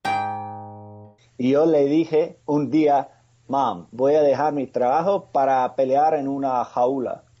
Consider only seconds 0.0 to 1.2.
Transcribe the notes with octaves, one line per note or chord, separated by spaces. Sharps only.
G#2 G5